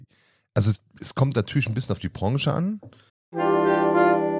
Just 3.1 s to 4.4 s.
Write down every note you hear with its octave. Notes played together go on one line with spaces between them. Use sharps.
E3 G3 D4 F4 G4
G4
F4